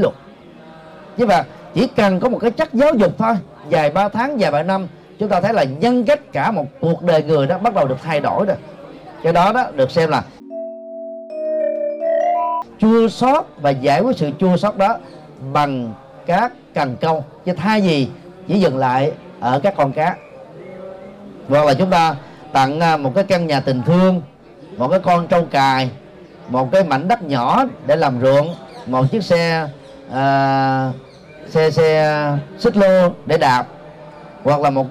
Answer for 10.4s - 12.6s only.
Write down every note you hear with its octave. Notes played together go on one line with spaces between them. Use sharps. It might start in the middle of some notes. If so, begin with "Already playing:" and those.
Already playing: A#3 C#4 F#4
E5
A#3 D#4 F#4 D#5
D#5
D5
D5
D5
E5
D#5
F5
B5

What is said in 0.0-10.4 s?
luật. Chứ mà chỉ cần có một cái chất giáo dục thôi. Vài ba tháng vài ba năm chúng ta thấy là nhân cách cả một cuộc đời người đó bắt đầu được thay đổi rồi. Cái đó đó được xem là